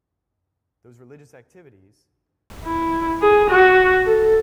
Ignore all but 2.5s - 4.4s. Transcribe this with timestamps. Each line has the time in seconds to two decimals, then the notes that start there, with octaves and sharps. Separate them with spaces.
2.65 E4
3.22 G#4
3.50 F#4
4.06 A4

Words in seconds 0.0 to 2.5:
those religious activities,